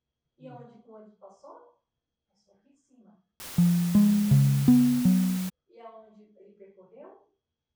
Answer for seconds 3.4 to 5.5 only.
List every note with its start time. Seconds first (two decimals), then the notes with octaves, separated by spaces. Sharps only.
3.58 F3
3.95 G#3
4.31 C#3
4.68 B3
5.05 F#3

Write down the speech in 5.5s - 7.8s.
E aonde ele percorreu?